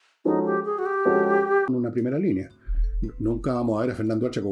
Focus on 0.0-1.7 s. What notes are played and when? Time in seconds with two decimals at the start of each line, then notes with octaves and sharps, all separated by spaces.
0.25 F3 G#3 C#4 D#4 F#4 A4
0.46 G4
0.65 G#4
0.78 F#4
0.86 G4
1.05 F3 G#3 C#4 F#4 A4